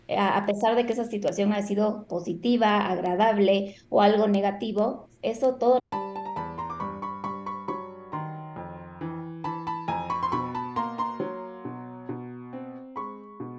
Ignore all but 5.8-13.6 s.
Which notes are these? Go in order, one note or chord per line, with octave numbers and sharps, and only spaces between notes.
G3 A5 B5
A5
A#5
E2 A5 B5
A#5 C6
D6
G2 B5 C#6
B5 C#6
G2 B5 C#6
B5 C#6
F#3 B5 C#6
D#3 A#5 C6
F2
E3
E3 A5 B5
A5 B5
F2 G#5 A#5
B5 C#6
C6
B2 B5 C#6
A5 B5
A#3 A#5 C6
A#5 C6
F#3
B2
B2
C4
G#3 B5 C#6
B2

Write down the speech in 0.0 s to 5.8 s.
A, pesar de que esa situación haya sido positiva, agradable o algo negativo, eso todo